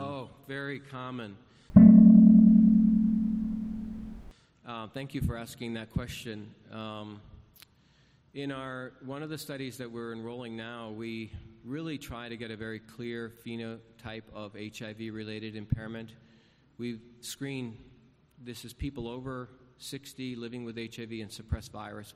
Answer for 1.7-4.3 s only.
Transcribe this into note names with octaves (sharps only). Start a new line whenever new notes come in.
F#3 G3 A3 C4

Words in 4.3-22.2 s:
Uh, thank you for asking that question. Um, in our one of the studies that we're enrolling now, we really try to get a very clear phenotype of HIV-related impairment. We screen. This is people over 60 living with HIV and suppressed virus.